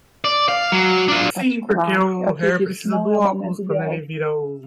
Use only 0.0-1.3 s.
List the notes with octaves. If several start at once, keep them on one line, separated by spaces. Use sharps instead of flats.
D5
F5
F#3
D4 F4